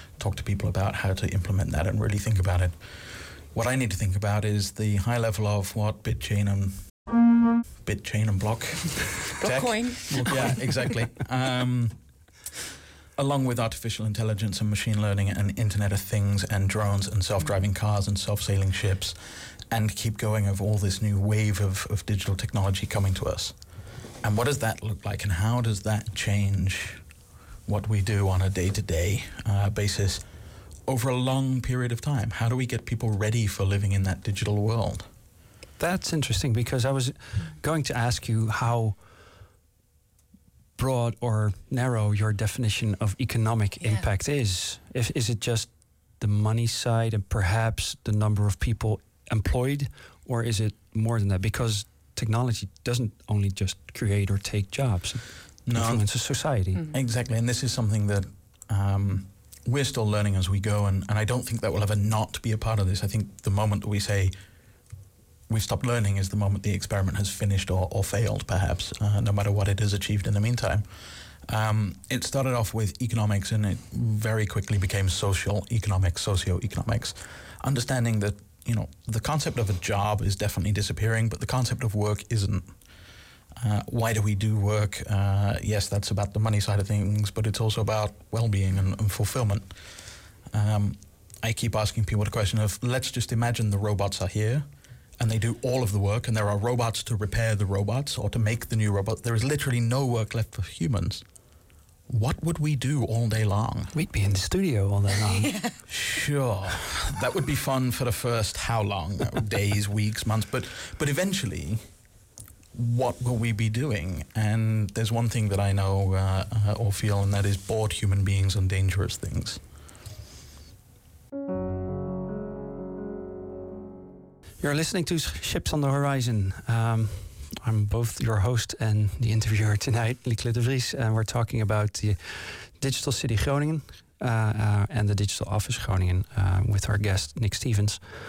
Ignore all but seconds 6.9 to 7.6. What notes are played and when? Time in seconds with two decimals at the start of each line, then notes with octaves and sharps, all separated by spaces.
7.10 A#3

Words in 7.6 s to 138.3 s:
BitChain and block Blockcoin. yeah, exactly. Um, along with artificial intelligence and machine learning and Internet of Things and drones and self-driving cars and self-sailing ships, and keep going of all this new wave of, of digital technology coming to us. And what does that look like, and how does that change what we do on a day-to-day uh, basis over a long period of time? How do we get people ready for living in that digital world? That's interesting because I was going to ask you how broad or narrow your definition of economic Yeah. impact is. If, is it just the money side and perhaps the number of people employed, or is it more than that? Because technology doesn't only just create or take jobs, it No. influences society. Exactly, and this is something that um, we're still learning as we go, and, and I don't think that will ever not be a part of this. I think the moment that we say we've stopped learning is the moment the experiment has finished or, or failed, perhaps, uh, no matter what it has achieved in the meantime. Um, it started off with economics and it very quickly became social economics, socio-economics, understanding that you know the concept of a job is definitely disappearing, but the concept of work isn't. Uh, why do we do work? Uh, yes, that's about the money side of things, but it's also about well-being and, and fulfillment. Um, I keep asking people the question of let's just imagine the robots are here and they do all of the work, and there are robots to repair the robots or to make the new robot. There is literally no work left for humans. What would we do all day long? We'd be in the studio all day long. Sure, that would be fun for the first how long? Days, weeks, months, but but eventually, what will we be doing? And there's one thing that I know uh, uh, or feel, and that is bored human beings on dangerous things. You're listening to Ships on the Horizon. Um, I'm both your host and the interviewer tonight, Lieke de Vries, and we're talking about the Digital City Groningen. Uh, uh, and the Digital Office Groningen uh, with our guest Nick Stevens.